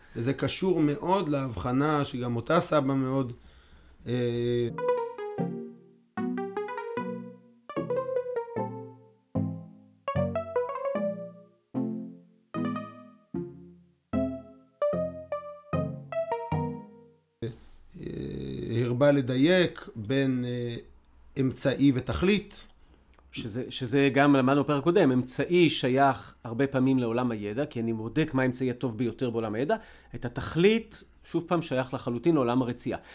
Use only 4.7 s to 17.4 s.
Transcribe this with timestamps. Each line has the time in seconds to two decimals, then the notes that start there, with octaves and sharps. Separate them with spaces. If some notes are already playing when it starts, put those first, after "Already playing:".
Already playing: E2 C#3 A#3
4.78 B4
4.88 B4
4.97 A#4
5.18 G#4
5.38 C#3 F3 A#3 G4
6.17 A2 F#3 B3 F#4
6.37 G4
6.57 G#4
6.68 B4
6.77 A#4
6.97 B2 F#3 A#3 B4
7.69 D5
7.76 F2 C3 E3 A3 C#5
7.90 B4
7.96 C5
8.16 B4
8.36 A#4
8.56 A#2 G3 C4 A4
9.35 G#2 E3 G#3 C4
10.08 C#5
10.15 F#2 C#3 F#3 A#3 D5
10.35 E5
10.56 B4
10.69 C#5
10.75 C5
10.85 C#5
10.95 A#2 F3 G#3 D5
11.74 C3 F3 A3 C4
12.54 A2 E3 G#3 B3 D#5
12.65 D5
12.76 D#5
13.34 E2 C#3 F3
14.13 E2 B2 G#3 C4 E5
14.82 D5
14.93 F2 C3 F3 D#5
15.32 D5
15.73 F#2 C#3 E3 A3 C4 D#5
16.12 E5
16.32 A#4
16.52 F#2 D#3 G#3 B3 A#4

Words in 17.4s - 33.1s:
אה, הרבה לדייק בין אה, אמצעי ותכלית. שזה, שזה גם למדנו בפרק קודם, אמצעי שייך הרבה פעמים לעולם הידע, כי אני בודק מה האמצעי הטוב ביותר בעולם הידע. את התכלית, שוב פעם, שייך לחלוטין לעולם הרצייה.